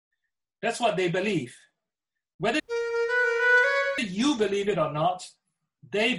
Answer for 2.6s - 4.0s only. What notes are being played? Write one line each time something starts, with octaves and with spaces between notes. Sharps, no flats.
A#4
A#4
B4
A#4
B4
C#5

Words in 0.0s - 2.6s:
That's what they believe. Whether